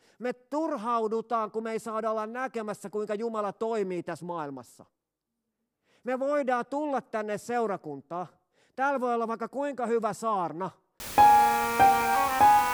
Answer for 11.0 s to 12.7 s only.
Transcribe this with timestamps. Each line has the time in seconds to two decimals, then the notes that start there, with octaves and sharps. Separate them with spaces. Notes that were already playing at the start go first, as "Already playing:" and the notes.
11.18 A#3 G#5
11.80 G5
12.15 C#4
12.28 C4
12.40 B3 G#5